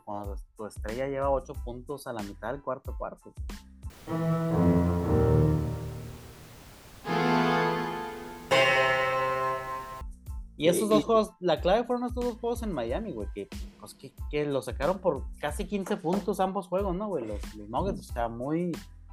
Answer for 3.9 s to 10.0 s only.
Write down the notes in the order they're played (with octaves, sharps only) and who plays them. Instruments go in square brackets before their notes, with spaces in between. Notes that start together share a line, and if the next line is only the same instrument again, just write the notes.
[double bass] E3
F2
D#2 A#2
[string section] E3 A3 B3 F4 G#4 A4
[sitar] C3 C5